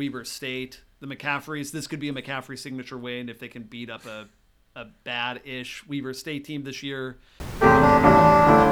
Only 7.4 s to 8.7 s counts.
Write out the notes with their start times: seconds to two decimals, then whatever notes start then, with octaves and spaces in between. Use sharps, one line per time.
7.61 E1 E2 C3 A3 G4
7.82 D4
8.04 A1 G2 E3 D4
8.46 G1 D3 A3 E4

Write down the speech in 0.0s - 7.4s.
Weber State. The McCaffreys. This could be a McCaffrey signature win if they can beat up a a bad-ish Weber State team this year.